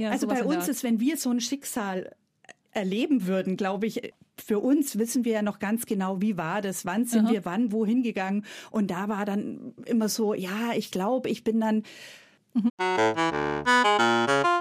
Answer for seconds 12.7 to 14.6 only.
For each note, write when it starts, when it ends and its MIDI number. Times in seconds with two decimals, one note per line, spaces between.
12.80 12.93 54
12.97 13.09 45
13.17 13.30 52
13.31 13.60 38
13.67 13.82 59
13.84 13.93 56
13.99 14.25 46
14.28 14.40 49
14.44 14.58 65